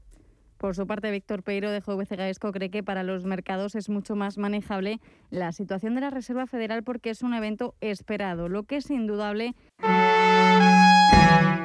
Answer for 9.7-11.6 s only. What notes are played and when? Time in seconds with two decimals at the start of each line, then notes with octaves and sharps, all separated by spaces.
9.84 F#3 A4
10.60 G#5
11.13 D#3 E3 F#3